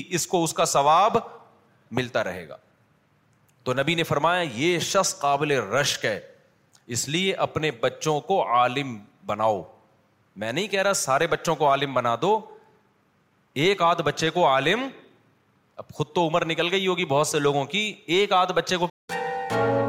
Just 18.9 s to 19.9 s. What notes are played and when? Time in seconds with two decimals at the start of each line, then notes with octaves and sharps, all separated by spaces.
19.09 B4 G5 A5 A#5
19.50 A#2 A3 C#4 A#4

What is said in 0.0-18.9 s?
اس کو اس کا ثواب ملتا رہے گا تو نبی نے فرمایا یہ شخص قابل رشک ہے اس لیے اپنے بچوں کو عالم بناؤ میں نہیں کہہ رہا سارے بچوں کو عالم بنا دو ایک آدھ بچے کو عالم اب خود تو عمر نکل گئی ہوگی بہت سے لوگوں کی ایک آدھ بچے کو